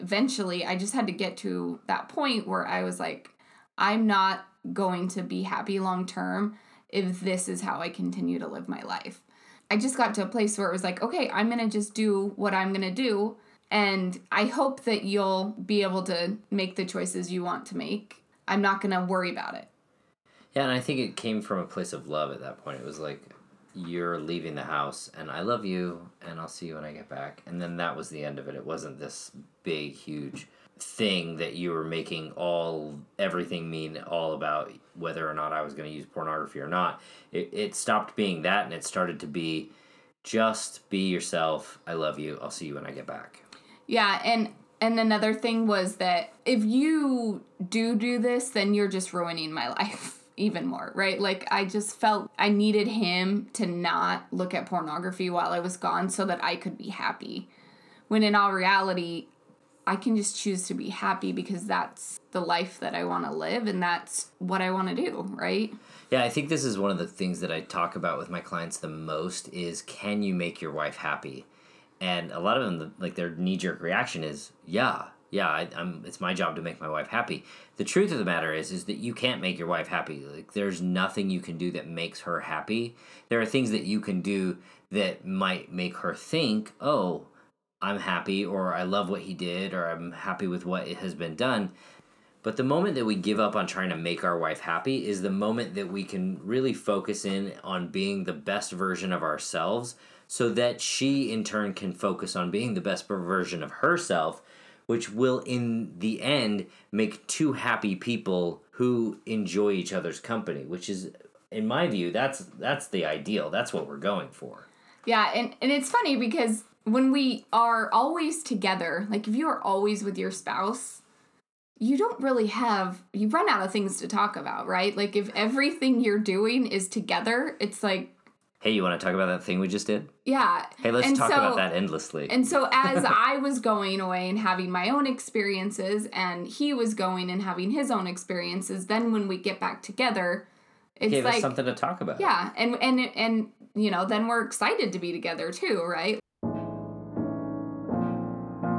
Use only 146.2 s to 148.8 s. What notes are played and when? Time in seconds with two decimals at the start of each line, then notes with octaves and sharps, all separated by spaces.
146.43 B1 A2 E3 G#3 D4 E4
147.12 D4
147.16 B1 A2 E3 G#3 C#4 D#4
147.84 C#4
147.89 B1 A#2 F3 C4 D4
148.63 A#2 F3